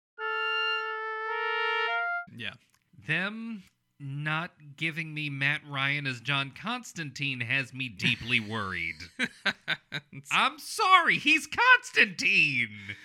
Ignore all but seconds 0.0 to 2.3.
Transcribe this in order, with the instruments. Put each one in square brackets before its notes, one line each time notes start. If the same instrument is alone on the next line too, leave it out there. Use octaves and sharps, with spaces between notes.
[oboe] A4 [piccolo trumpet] F6
[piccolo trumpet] A#4
[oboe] F5